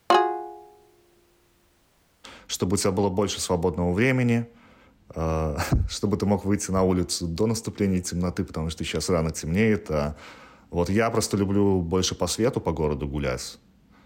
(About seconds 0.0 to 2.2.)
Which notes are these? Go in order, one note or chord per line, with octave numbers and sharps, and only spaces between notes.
F4 F#4 G#4